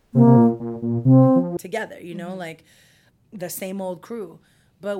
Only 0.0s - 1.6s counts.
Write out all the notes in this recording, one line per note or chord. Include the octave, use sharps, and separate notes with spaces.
C3 A#3
C3
A#2
A#2
A#2
C3 C4
F3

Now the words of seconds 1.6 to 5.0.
together, you know, like the same old crew. But